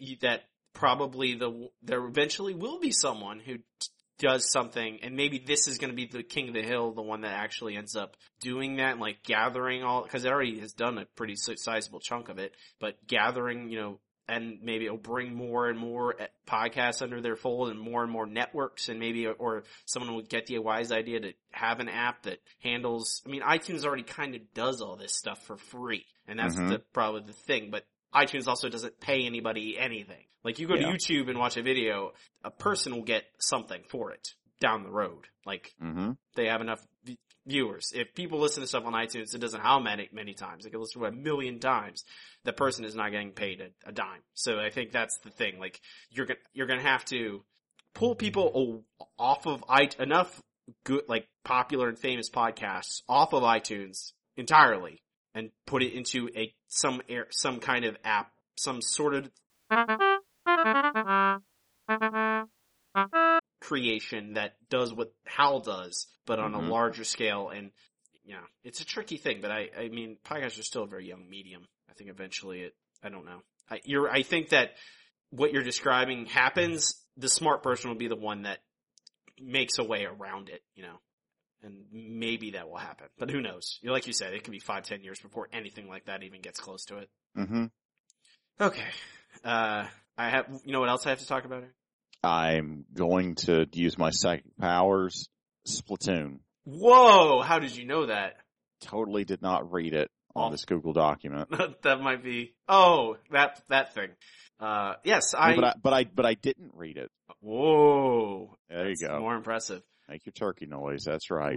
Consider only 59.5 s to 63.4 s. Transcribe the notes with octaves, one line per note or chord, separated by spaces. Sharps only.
A3
A#3
A3
G4
F4
E4
A3
C#4
D4
A3
G3
A3
A3
A3
G3
E4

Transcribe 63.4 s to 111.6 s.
creation that does what Howl does, but on Mhm. a larger scale and yeah, it's a tricky thing, but I, I mean, podcasts are still a very young medium. I think eventually it, I don't know. I, you're, I think that what you're describing happens. The smart person will be the one that makes a way around it, you know, and maybe that will happen, but who knows? You Like you said, it could be five, ten years before anything like that even gets close to it. Mm-hmm. Okay. Uh, I have, you know what else I have to talk about? Eric? I'm going to use my psychic powers. Splatoon. Whoa! How did you know that? Totally did not read it on Oh. this Google document. that might be, oh, that, that thing. Uh, yes, I, but I, but I, but I didn't read it. whoa. There you go. More impressive. Make your turkey noise. That's right.